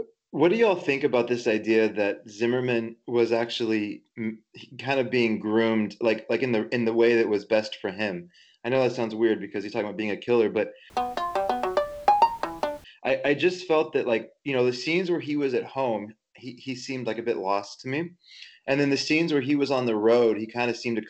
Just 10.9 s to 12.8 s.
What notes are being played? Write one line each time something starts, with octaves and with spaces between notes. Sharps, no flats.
B3
F4
G3
B3
F#3
D5
G#5
A#5
E3
D4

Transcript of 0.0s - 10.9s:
what do y'all think about this idea that Zimmerman was actually kind of being groomed, like like in the in the way that was best for him? I know that sounds weird because he's talking about being a killer, but